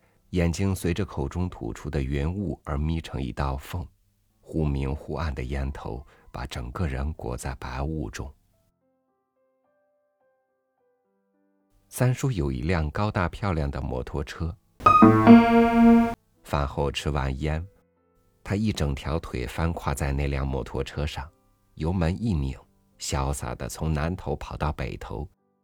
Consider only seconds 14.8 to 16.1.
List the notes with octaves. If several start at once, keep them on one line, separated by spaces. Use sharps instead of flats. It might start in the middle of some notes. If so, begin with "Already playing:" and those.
D#6
A2
A#3